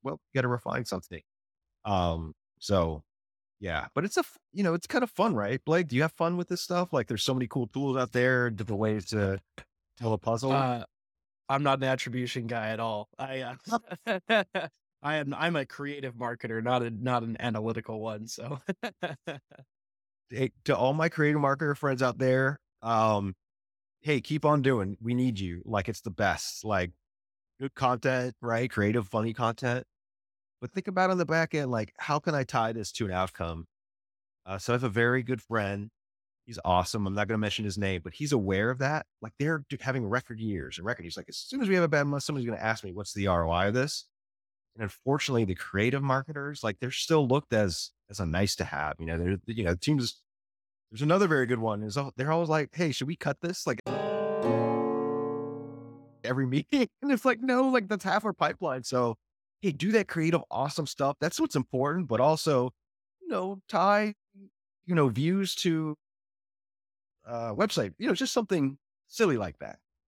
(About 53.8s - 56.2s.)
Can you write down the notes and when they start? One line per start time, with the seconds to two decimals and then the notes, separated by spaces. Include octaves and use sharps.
53.86 D3 G3 G#3
54.42 A#2 C#4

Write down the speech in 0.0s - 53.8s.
well, you got to refine something. Um, so yeah, but it's a, you know, it's kind of fun, right? Blake, do you have fun with this stuff? Like there's so many cool tools out there, different ways to tell a puzzle. Uh, I'm not an attribution guy at all. I, uh, I am I'm a creative marketer, not a not an analytical one. So hey, to all my creative marketer friends out there, um, hey, keep on doing. We need you. Like it's the best. Like good content, right? Creative, funny content. But think about on the back end, like how can I tie this to an outcome? Uh, so I have a very good friend. He's awesome. I'm not going to mention his name, but he's aware of that. Like they're having record years and record. He's like, as soon as we have a bad month, somebody's going to ask me, what's the ROI of this? And unfortunately, the creative marketers, like they're still looked as as a nice to have. You know, they're you know, teams there's another very good one is they're always like, hey, should we cut this like